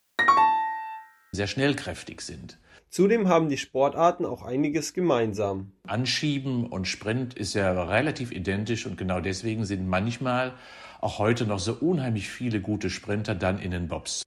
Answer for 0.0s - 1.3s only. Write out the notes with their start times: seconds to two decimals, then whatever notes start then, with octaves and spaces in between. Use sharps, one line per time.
0.19 A#6
0.28 C#6
0.37 A5